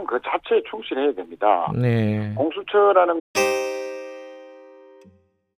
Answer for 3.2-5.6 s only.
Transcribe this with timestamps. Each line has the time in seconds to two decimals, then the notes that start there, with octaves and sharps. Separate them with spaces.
3.35 D#4 G4 C5